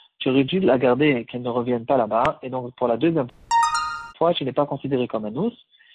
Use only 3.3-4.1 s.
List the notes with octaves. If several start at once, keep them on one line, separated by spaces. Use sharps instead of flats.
A#5
D#6
F6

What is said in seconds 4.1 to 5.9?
fois, tu n'es pas considéré comme un ous,